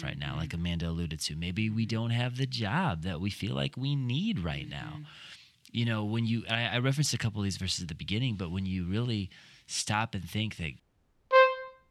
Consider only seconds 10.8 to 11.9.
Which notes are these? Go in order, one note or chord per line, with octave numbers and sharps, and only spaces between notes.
C5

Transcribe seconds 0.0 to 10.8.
right now, like mm-hmm. Amanda alluded to. Maybe we mm-hmm. don't have the job that we feel like we need right now. you know, when you, I, I referenced a couple of these verses at the beginning, but when you really stop and think that